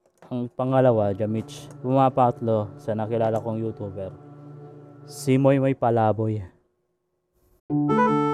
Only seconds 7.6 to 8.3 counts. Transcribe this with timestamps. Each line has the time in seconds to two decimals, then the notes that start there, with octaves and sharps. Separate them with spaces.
7.70 D3
7.89 A3 A4
7.97 B4
8.06 D3 A4